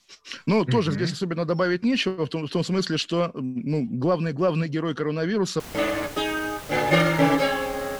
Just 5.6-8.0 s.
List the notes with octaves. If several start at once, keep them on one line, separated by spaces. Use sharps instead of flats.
G2 D4
D#4 G#4
A2 D3
D#3 D4 A#4
C3 D#3 E3
G#3 C4 C#5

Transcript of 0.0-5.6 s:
Ну, тоже mm-hmm. здесь особенно добавить нечего, в том, в том смысле, что ну, главный, главный герой коронавируса